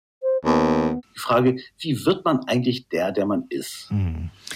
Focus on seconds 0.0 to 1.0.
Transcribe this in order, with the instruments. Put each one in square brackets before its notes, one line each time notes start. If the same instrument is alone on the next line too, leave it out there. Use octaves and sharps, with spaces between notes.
[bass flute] C5
[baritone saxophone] D#2 [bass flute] B3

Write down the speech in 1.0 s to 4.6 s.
Die Frage, wie wird man eigentlich der, der man ist? Mhm.